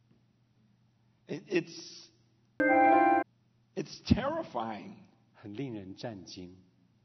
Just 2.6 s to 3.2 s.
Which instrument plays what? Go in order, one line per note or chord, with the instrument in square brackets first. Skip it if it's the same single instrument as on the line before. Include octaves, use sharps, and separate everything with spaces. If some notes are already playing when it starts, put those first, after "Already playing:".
Already playing: [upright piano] D4 D#4 [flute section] C5
[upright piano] E4 [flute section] G5
[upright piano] E4
[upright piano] F4 [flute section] C5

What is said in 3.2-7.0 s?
it's terrifying. 很令人战惊。